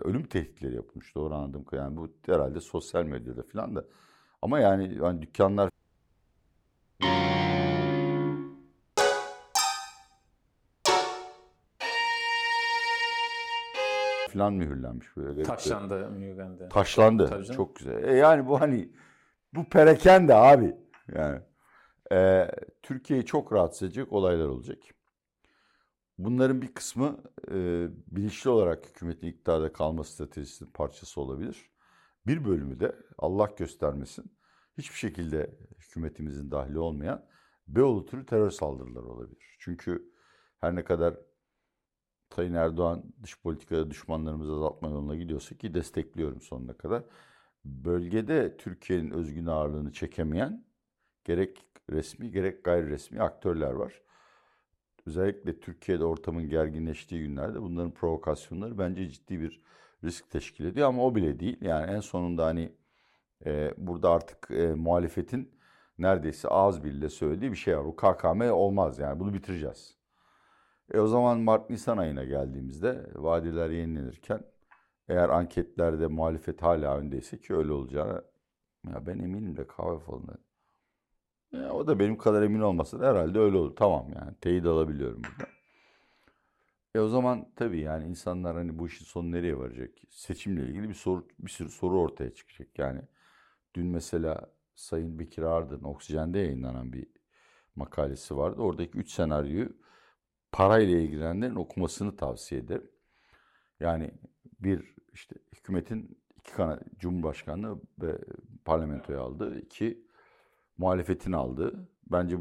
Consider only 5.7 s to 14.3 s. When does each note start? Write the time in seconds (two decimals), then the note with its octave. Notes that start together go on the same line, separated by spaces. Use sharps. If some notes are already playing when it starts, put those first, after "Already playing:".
7.02 F#2 D3 C#4 F4 A#5 C6
8.97 G#4 B4 C#5 F#5
9.55 G5 A5 D#6
10.85 F#4 A4 A#4 C#5 D5
11.80 A#4 A#5
13.74 G#4 C5